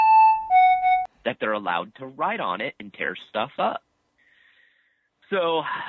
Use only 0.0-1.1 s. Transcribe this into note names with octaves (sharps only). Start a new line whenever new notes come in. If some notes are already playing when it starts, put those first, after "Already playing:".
Already playing: A5
F#5
F#5